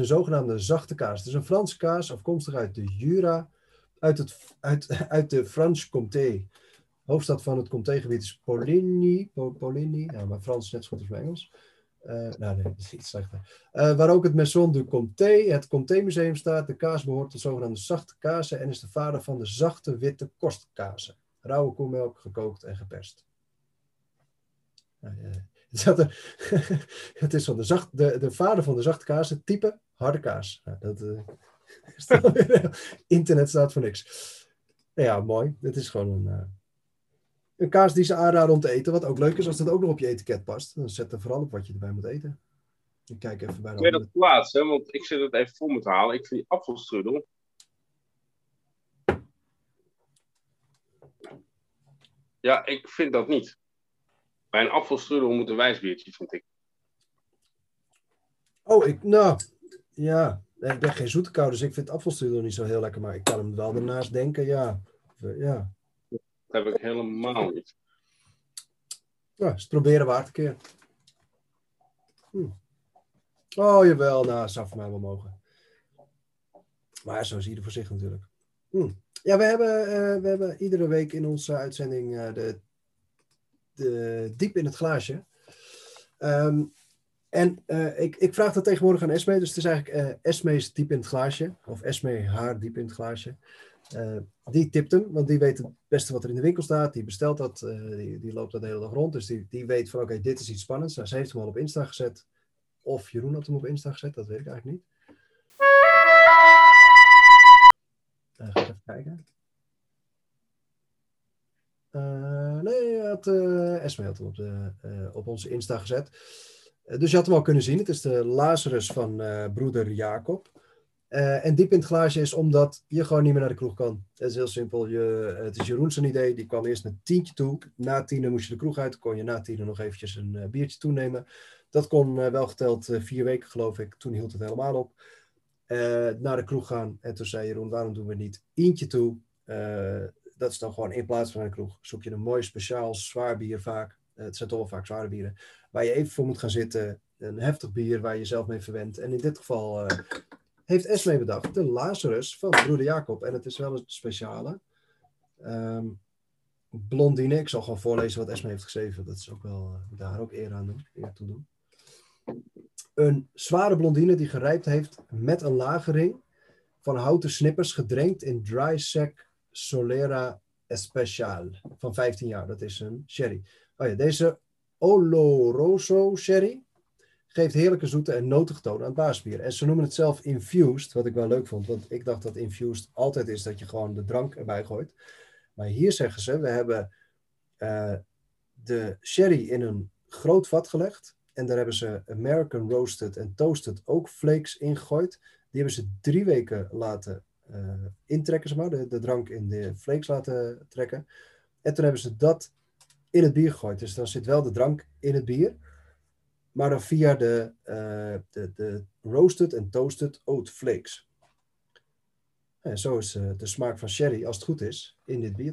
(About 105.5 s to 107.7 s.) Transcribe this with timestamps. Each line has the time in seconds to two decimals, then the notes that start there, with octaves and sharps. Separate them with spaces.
105.61 C#5
105.83 E5
106.05 E5
106.27 B5